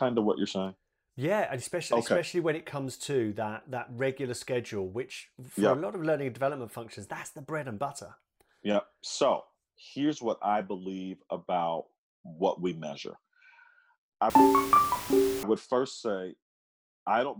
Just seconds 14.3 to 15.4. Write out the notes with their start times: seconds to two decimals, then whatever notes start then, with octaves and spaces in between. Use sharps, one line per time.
14.35 C#4 G4 A5
14.55 C#6
14.73 D6
14.92 B5
15.10 C#4 G4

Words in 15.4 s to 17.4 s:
would first say, I don't